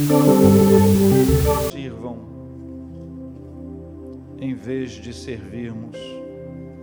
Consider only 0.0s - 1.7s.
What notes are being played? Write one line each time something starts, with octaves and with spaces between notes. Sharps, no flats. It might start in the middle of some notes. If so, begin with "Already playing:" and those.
Already playing: D3
C4 A4 D5
G3 A4
G2
G3
G2
G3
C3 G4
D2 A4
A4 D5